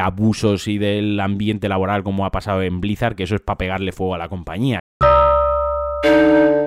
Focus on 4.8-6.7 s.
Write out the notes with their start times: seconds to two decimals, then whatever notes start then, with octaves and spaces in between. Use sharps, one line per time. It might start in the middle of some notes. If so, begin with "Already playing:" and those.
5.01 C2 D5 A#5 D#6 E6
6.04 D3 D#4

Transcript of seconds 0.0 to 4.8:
abusos y del ambiente laboral como ha pasado en Blizzard, que eso es para pegarle fuego a la compañía.